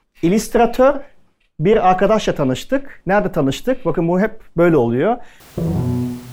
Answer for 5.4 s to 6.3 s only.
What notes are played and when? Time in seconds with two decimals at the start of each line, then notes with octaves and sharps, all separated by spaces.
5.57 E3
5.67 F#2
5.76 B2